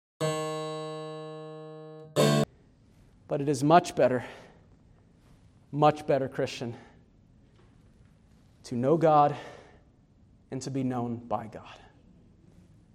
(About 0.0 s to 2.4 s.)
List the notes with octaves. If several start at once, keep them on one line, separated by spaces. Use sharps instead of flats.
D#3
D3 F3 G3 A3 C5